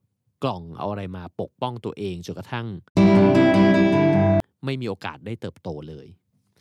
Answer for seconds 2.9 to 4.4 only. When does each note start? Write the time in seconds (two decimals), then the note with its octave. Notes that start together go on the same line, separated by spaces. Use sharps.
2.97 G3 E4
3.15 C3 D4
3.34 C4 E4
3.54 G3 E4
3.74 G3 E4
3.92 D3
4.13 G2